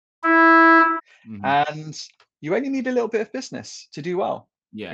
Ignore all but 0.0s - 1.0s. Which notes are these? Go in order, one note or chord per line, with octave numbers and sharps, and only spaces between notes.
E4